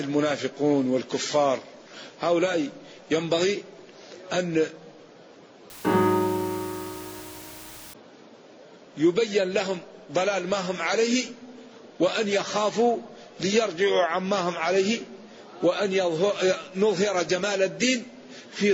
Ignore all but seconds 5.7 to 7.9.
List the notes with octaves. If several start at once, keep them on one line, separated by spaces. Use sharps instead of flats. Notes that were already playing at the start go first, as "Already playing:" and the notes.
G#2 F#3